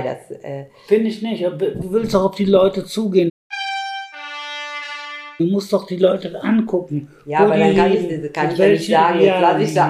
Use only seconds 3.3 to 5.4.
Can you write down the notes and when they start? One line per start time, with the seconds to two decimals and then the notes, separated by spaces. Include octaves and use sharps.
3.51 G5
4.13 D4
4.80 D4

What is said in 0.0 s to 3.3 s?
Das, äh, Finde ich nicht. Du willst doch auf die Leute zugehen.